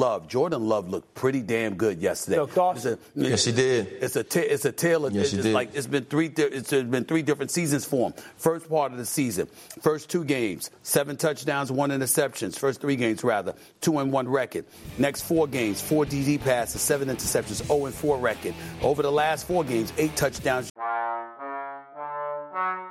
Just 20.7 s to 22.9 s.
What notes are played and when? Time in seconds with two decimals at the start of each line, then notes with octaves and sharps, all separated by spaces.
20.78 A#2
21.37 C#3
21.95 D3
22.53 F#3